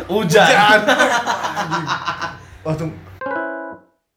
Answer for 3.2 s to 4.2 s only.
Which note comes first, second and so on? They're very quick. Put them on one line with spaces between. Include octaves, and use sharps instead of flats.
C5 C#4 B4 E4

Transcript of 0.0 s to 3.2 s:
Hujan. Anjing. langsung